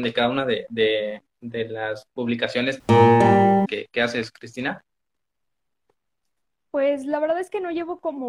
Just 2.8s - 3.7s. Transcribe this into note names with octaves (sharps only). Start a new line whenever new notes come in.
A#2
G3